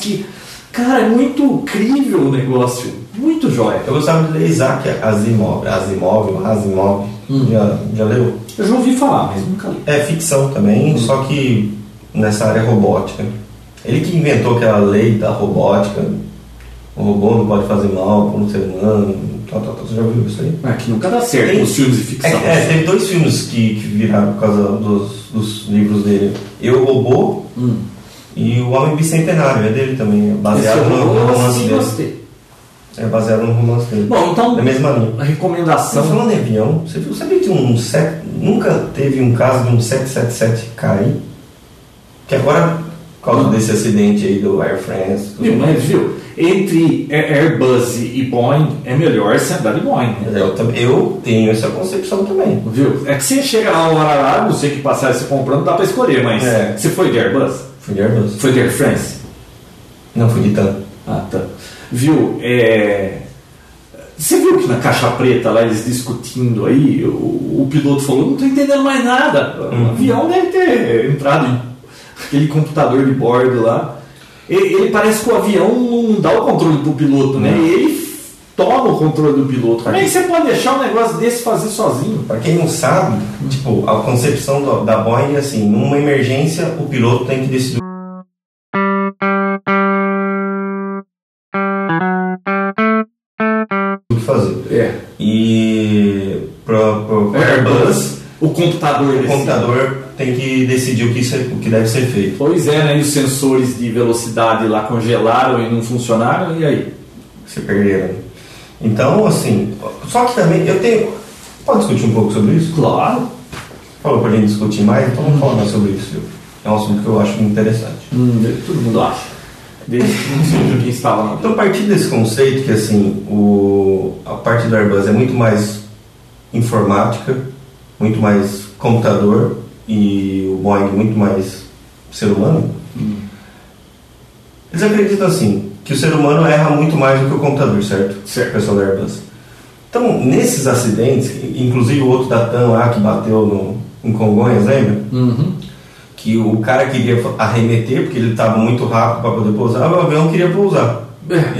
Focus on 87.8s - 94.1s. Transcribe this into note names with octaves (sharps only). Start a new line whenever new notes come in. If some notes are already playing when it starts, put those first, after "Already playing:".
Already playing: F#3
G3
G3
G3
G3
E3
F#3
G3
A3
A3
G3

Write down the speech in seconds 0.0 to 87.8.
que, cara, é muito crível o negócio. Muito jóia. Eu gostava de ler Isaac Asimov, Asimov, Asimov. Hum. Já, já leu? Eu já ouvi falar, mas nunca li. É ficção também, só que nessa área robótica. Ele que inventou aquela lei da robótica. O robô não pode fazer mal para um ser humano. Tal, tal. Você já ouviu isso aí? É que nunca dá certo Tem- nos filmes de É, ficção. é, teve dois filmes que, que viraram por causa dos, dos livros dele. Eu, Robô Hum. e O Homem Bicentenário. É dele também. É baseado Esse no, no romance dele. gostei. É baseado no romance dele. Bom, então, Da mesma linha. a recomendação. Você falando em avião, você viu, sabia que um set, nunca teve um caso de um 777 cair? Que agora, por causa desse acidente aí do Air France. Viu, mas viu, entre Air- Airbus e Boeing é melhor você andar de Boeing, né? Eu, eu tenho essa concepção também. Viu? É que você chega lá no Arará, não sei que passagem você comprando, dá pra escolher, mas É. você foi de Airbus? Fui de Airbus. Foi de Air France? Não, fui de TAM. Ah, tá. Viu, é... Você viu que na caixa preta lá eles discutindo aí, o, o piloto falou, não tô entendendo mais nada. O Uhum. avião deve ter entrado em aquele computador de bordo lá. Ele, ele parece que o avião não dá o controle pro piloto, né? Não. Ele toma o controle do piloto. Como é que você pode deixar um negócio desse fazer sozinho? Pra quem não sabe, tipo, a concepção do- da Boeing é assim, numa emergência o piloto tem que decidir